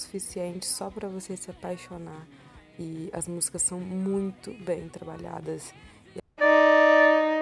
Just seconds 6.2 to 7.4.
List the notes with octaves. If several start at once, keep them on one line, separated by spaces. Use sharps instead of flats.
D#4 D5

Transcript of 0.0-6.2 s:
suficiente só para você se apaixonar. E as músicas são muito bem trabalhadas e